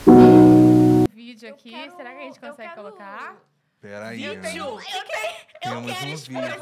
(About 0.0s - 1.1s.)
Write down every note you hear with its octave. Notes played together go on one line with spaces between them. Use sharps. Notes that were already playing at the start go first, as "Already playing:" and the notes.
B2 F#3 B3 D#4 F#4